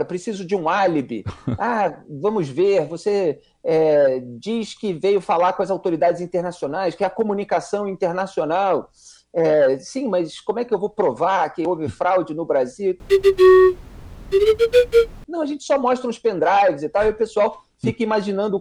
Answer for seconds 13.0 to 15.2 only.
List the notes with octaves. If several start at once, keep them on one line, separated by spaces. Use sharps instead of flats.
G4
G4
F#4
G4
G#4
A4
A#4
B4
A#4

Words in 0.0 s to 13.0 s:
Preciso de um álibi. ah, vamos ver, você é, diz que veio falar com as autoridades internacionais, que é a comunicação internacional. É, sim, mas como é que eu vou provar que houve fraude no Brasil?